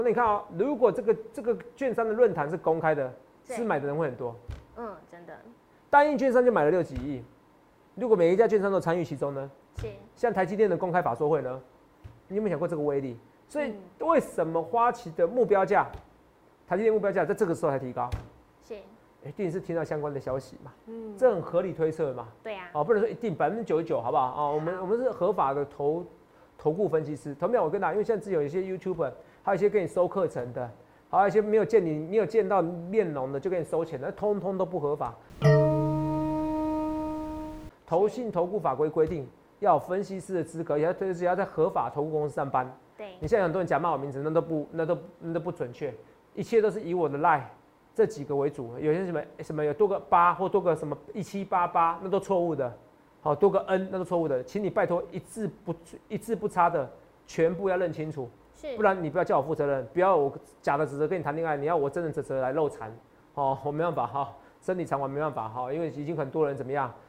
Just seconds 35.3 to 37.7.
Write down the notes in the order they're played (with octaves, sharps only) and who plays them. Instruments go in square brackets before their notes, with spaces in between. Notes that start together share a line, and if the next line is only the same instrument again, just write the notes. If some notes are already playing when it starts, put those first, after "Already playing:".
[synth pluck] D3 D#5 [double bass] D#4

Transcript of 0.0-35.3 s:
那你看哦，如果这个这个券商的论坛是公开的，是买的人会很多。嗯，真的。单一券商就买了六几亿，如果每一家券商都参与其中呢？是。像台积电的公开法说会呢？你有没有想过这个威力？所以为什么花旗的目标价，台积电目标价在这个时候才提高？是。一定是听到相关的消息嘛？嗯，这很合理推测嘛？对呀。哦，不能说一定百分之九十九，好不好？哦，我们我们是合法的投投顾分析师。同样，我跟大家，因为现在只有一些 YouTube，还有一些给你收课程的，还有一些没有见你没有见到面容的就给你收钱的，通通都不合法。